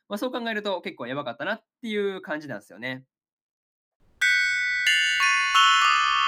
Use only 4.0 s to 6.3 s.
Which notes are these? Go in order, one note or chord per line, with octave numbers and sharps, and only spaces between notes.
F#6 G6 B6 C#7
A6 C7 F7 F#7
C#6 A6 D#7
C#6 E6 F#6 F7 G7
D6 D#6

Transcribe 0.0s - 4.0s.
まあそう考えると結構やばかったなっていう感じなんですよね。